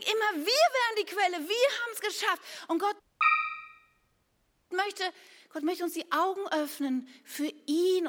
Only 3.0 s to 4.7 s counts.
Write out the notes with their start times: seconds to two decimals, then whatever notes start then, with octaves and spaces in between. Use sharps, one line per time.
3.21 D#6 E6 A#6 D7